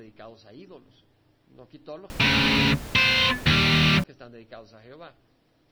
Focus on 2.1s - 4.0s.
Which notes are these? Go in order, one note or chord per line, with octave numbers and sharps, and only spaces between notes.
D2 C#3
B3 C5
D#2 G3